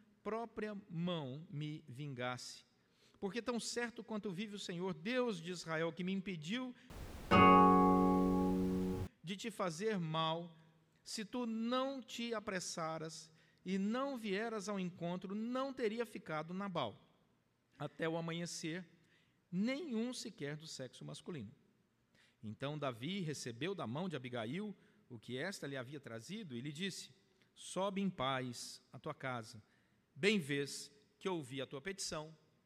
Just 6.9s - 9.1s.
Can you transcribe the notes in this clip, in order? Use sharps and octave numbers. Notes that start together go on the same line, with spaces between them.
F#2 G#4 C#5 F#5